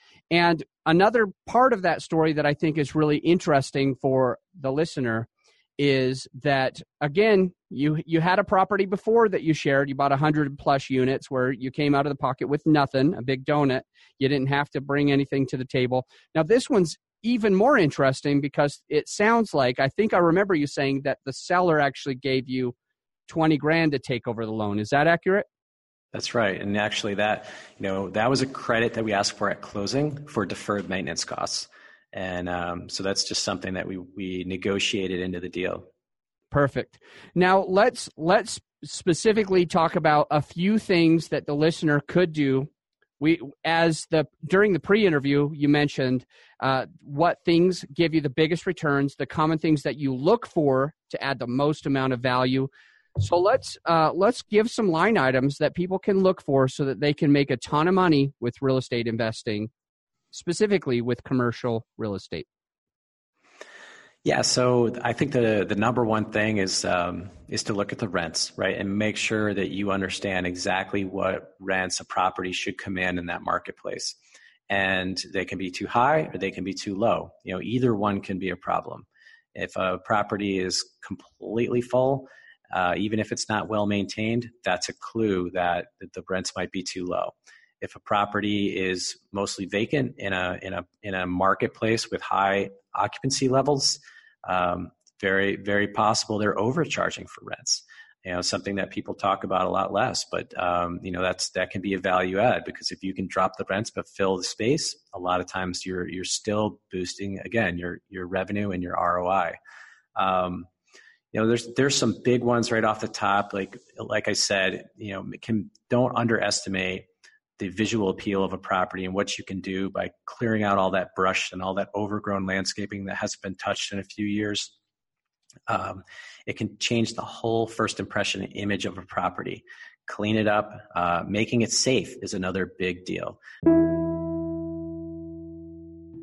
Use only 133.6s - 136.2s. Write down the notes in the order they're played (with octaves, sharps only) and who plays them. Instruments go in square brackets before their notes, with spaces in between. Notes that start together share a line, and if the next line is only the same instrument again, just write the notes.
[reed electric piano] E2 E4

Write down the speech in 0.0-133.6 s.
And another part of that story that I think is really interesting for the listener is that again you you had a property before that you shared. You bought a 100 plus units where you came out of the pocket with nothing a big donut. You didn't have to bring anything to the table. Now this one's even more interesting because it sounds like i think i remember you saying that the seller actually gave you 20 grand to take over the loan. Is that accurate that's right and actually that you know that was a credit that we asked for at closing for deferred maintenance costs and um, so that's just something that we we negotiated into the deal. Perfect. Now let's let's specifically talk about a few things that the listener could do. We as the during the pre-interview you mentioned uh, what things give you the biggest returns, the common things that you look for to add the most amount of value. So let's uh, let's give some line items that people can look for so that they can make a ton of money with real estate investing specifically with commercial real estate? Yeah, so I think the the number one thing is um, is to look at the rents, right, and make sure that you understand exactly what rents a property should command in that marketplace. And they can be too high or they can be too low. You know, either one can be a problem. If a property is completely full, uh, even if it's not well maintained, that's a clue that, the rents might be too low if a property is mostly vacant in a in a in a marketplace with high occupancy levels, um, very very possible they're overcharging for rents. You know, something that people talk about a lot less, but um, you know that's that can be a value add because if you can drop the rents but fill the space, a lot of times you're you're still boosting again your your revenue and your ROI. Um, you know, there's there's some big ones right off the top. Like like I said, you know, can don't underestimate the visual appeal of a property and what you can do by clearing out all that brush and all that overgrown landscaping that hasn't been touched in a few years. Um, it can change the whole first impression image of a property. Clean it up, uh, making it safe is another big deal.